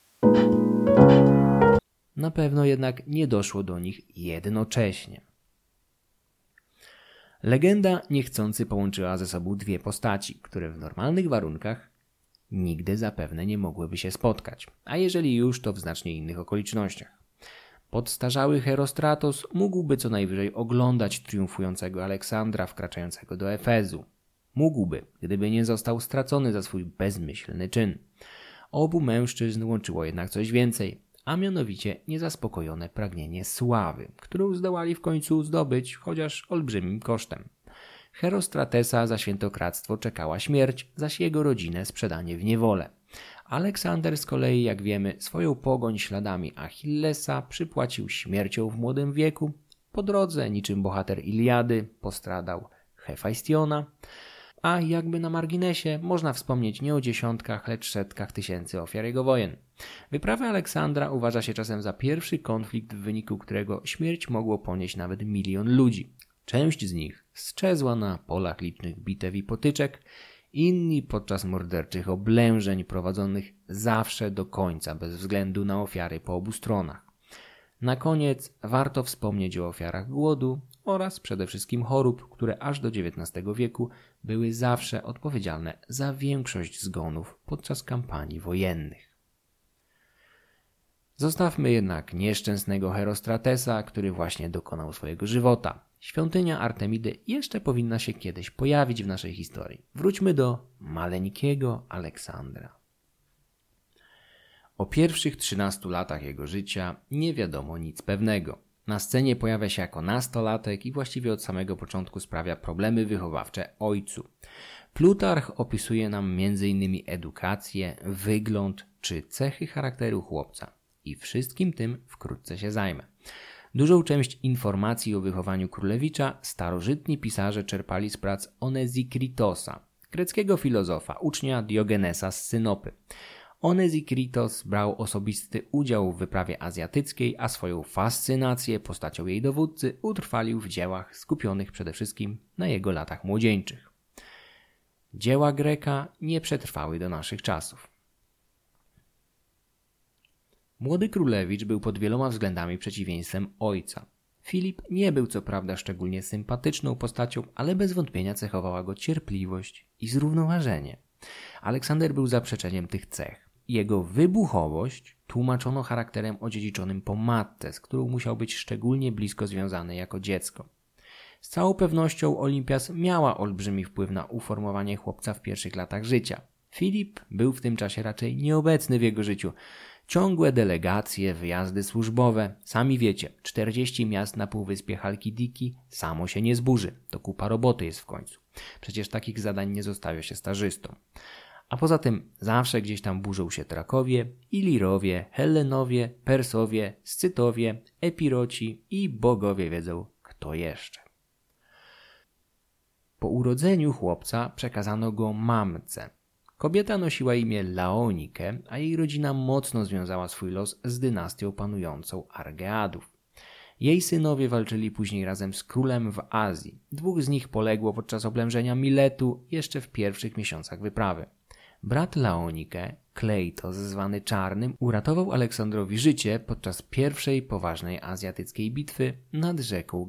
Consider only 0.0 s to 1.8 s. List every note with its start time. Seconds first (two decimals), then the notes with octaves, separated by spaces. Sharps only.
0.23 A#2 G#3 D#4 B4
0.87 C#5
0.97 C#2 C#3 G#3 C#4 B4
1.61 A#4